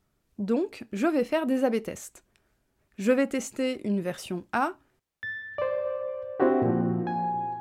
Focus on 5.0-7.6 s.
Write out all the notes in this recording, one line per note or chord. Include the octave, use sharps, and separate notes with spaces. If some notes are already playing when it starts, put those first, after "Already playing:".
A6
C5 D5
C4 D4 E4 F#4 G4
A#2 F3
G#5